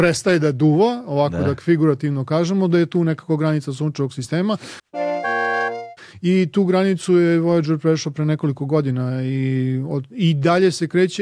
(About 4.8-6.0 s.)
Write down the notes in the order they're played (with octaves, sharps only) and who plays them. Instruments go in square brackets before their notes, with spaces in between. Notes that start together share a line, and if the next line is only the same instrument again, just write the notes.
[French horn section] F3 D4 [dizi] F5
[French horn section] A#2 A#4 [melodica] C#5 G5